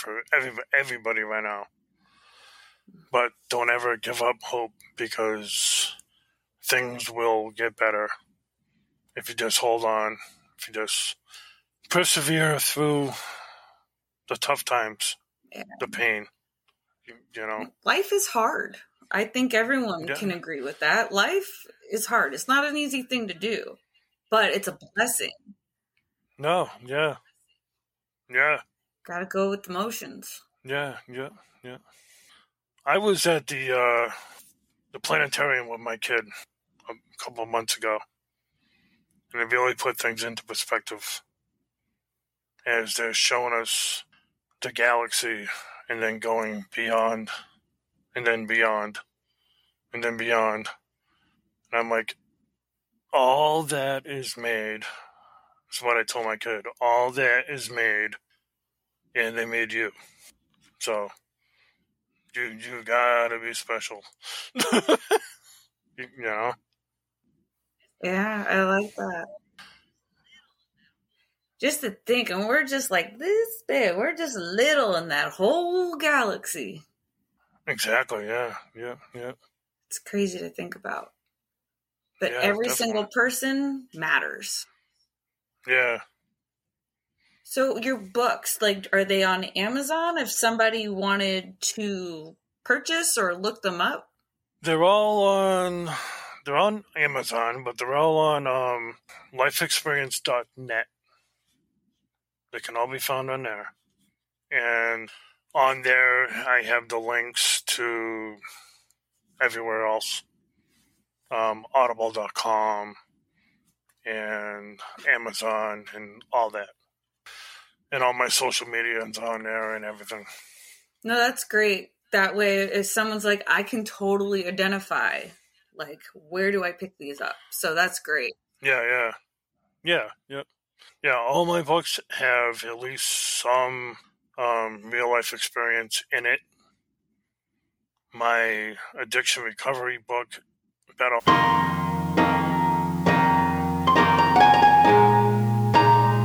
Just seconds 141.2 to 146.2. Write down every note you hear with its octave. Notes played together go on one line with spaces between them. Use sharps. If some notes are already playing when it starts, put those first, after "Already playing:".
F2 D#3 A#3 D#4 C6
F2 D#3 A#3 D#4
F2 D#3 A#3 D#4
C6
F2 D#3 A#3 D#4 A#5
A#5
F#5
G#5
A#5
G#5
A#2 G#3 D#4
A#2 G#3 D#4 A#5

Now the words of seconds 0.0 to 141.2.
for every, everybody right now. But don't ever give up hope because things will get better if you just hold on, if you just persevere through the tough times, yeah. the pain. You, you, know, life is hard. I think everyone yeah. can agree with that. Life is hard. It's not an easy thing to do, but it's a blessing. No, yeah. Yeah. Gotta go with the motions. Yeah, yeah, yeah. I was at the uh the planetarium with my kid a couple of months ago. And it really put things into perspective as they're showing us the galaxy and then going beyond and then beyond and then beyond. And I'm like, all that is made that's what I told my kid. All that is made and they made you. So you you gotta be special. you, you know. Yeah, I like that. Just to think, and we're just like this big. We're just little in that whole galaxy. Exactly. Yeah. Yeah. Yeah. It's crazy to think about. But Yeah, every definitely. single person matters. Yeah. So your books, like, are they on Amazon? If somebody wanted to purchase or look them up, They're all on. They're on Amazon, but they're all on um, lifeexperience.net. They can all be found on there. And on there, I have the links to everywhere else um, audible.com and Amazon and all that. And all my social media is on there and everything. no, that's great. That way, if someone's like, I can totally identify, like, where do I pick these up? So that's great. Yeah, yeah. Yeah, yep. Yeah, all my books have at least some um, real life experience in it. My addiction recovery book, Battle